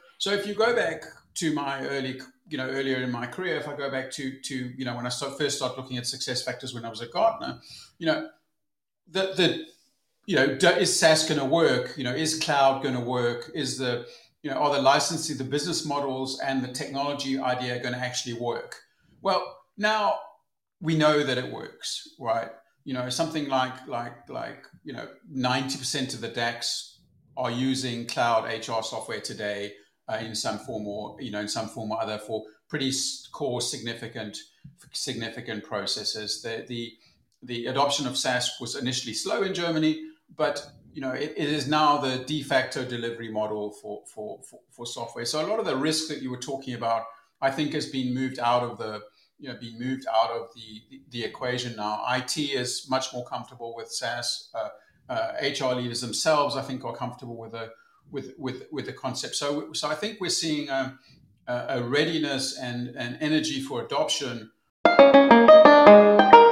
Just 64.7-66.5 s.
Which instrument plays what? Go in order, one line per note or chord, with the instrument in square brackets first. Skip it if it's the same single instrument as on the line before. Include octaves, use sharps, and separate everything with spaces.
[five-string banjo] F5
C#4
C#4
A#3
D#5
D4
G#3
G5
A#4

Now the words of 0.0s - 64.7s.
so if you go back to my early you know earlier in my career, if I go back to to you know when I start, first started looking at SuccessFactors when I was a Gartner, you know the the you know is SaaS going to work? You know is cloud going to work? Is the you know are the licensing, the business models, and the technology idea going to actually work? Well, now we know that it works, right? You know, something like like like you know, ninety percent of the DAX are using cloud HR software today uh, in some form or you know in some form or other for pretty core significant significant processes. The the the adoption of SaaS was initially slow in Germany, but you know it, it is now the de facto delivery model for, for for for software. So a lot of the risk that you were talking about, I think, has been moved out of the you know being moved out of the, the, the equation now. IT is much more comfortable with SaaS. Uh, uh, HR leaders themselves, I think, are comfortable with a with with with the concept. So so I think we're seeing a, a readiness and an energy for adoption